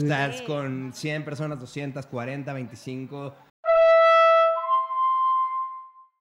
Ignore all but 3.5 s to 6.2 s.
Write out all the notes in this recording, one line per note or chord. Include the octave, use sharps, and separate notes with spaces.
E5
C6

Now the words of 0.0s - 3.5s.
estás con 100 personas, 200, 40, 25